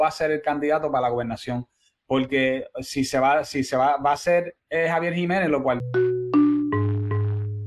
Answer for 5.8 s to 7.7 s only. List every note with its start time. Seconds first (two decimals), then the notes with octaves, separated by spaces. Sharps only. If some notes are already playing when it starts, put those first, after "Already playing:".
Already playing: B2
5.94 F#4
6.34 D4
6.73 G#2
7.11 G#2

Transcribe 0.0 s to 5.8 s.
va a ser el candidato para la gobernación, porque si se va, si se va, va a ser eh, Javier Jiménez, lo cual